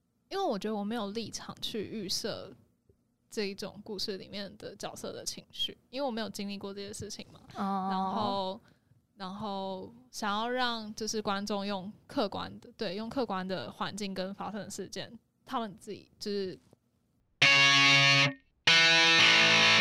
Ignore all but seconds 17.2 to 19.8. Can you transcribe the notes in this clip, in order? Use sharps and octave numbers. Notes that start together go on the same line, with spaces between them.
C#3 C#5
E3
A2 E3